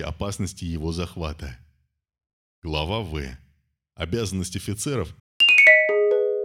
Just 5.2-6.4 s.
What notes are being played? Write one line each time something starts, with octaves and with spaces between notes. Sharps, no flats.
F7
D#7
C#7
D#5 B6
G#4
B4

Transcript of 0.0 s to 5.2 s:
опасности его захвата. Глава В. Обязанность офицеров